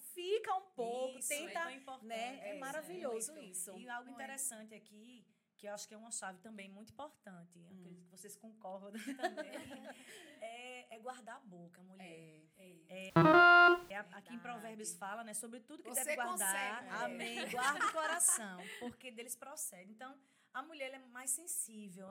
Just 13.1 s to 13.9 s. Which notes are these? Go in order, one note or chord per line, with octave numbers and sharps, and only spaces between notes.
E3
D#4
F4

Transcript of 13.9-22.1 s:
É, a- aqui em. Provérbios fala, né, sobre tudo que Você deve guardar. consegue. Amém. Guarda o coração, porque deles procede. Então, a mulher é mais sensível.